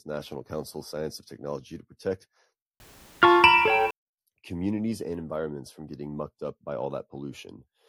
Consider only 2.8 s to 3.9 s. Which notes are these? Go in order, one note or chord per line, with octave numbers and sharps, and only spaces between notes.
F4 A5 C#6 F6
A#5 B5 D7 E7
A4 C#5 G5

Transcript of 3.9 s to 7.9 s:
communities and environments from getting mucked up by all that pollution.